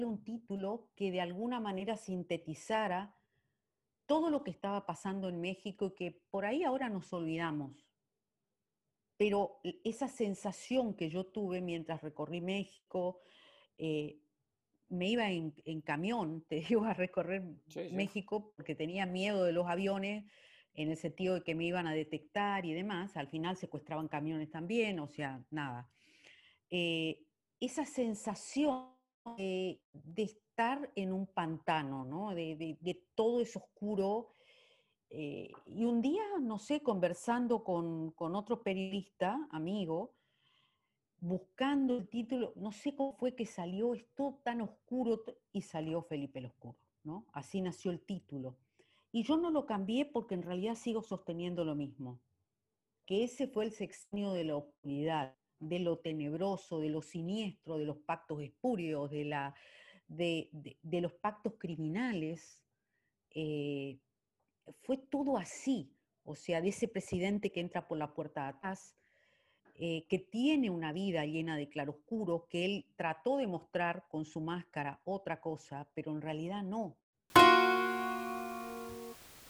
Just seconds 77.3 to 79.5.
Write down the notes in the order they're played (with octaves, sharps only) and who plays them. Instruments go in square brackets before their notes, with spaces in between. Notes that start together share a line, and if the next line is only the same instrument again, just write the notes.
[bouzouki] A#3 F#4 [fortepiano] F4 C6